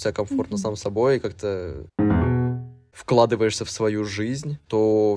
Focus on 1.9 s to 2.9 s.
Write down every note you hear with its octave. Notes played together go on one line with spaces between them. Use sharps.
G#2
E2
B2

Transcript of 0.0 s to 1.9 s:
себя комфортно mm-hmm. сам собой, и как-то